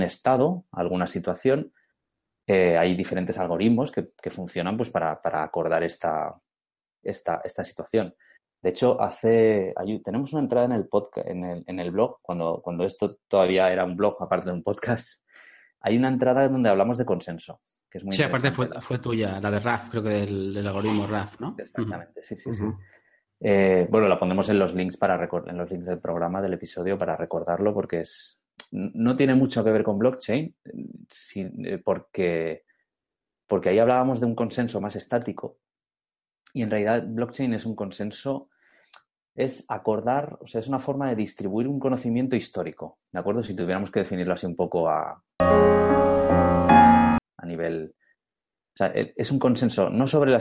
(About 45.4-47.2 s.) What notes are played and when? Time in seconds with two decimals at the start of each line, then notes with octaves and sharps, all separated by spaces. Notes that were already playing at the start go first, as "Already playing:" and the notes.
Already playing: F2 C#5 D#5
45.50 G#3
45.90 C#4
46.29 F2
46.69 D#2 G#5